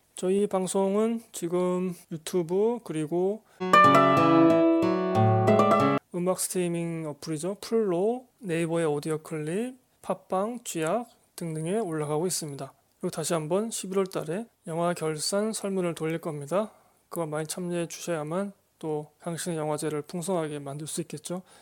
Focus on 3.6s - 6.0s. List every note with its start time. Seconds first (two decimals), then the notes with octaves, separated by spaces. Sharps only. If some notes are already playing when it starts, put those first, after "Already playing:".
Already playing: F#3 F#4
3.73 D5
3.84 C#3
3.94 E5
4.17 E3
4.50 E4
4.82 F#3
5.15 A2
5.47 G#3 E5
5.59 D5
5.71 E5
5.80 C#3